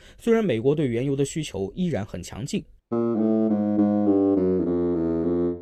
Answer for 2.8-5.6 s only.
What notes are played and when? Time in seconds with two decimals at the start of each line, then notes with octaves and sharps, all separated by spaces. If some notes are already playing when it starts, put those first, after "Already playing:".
2.91 A#2
3.15 G#2
3.20 A2
3.50 G#2
3.78 G#2
4.06 G2
4.36 F#2
4.59 E2
4.66 F2
4.95 E2
5.24 F2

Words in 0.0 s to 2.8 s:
虽然美国对原油的需求依然很强劲，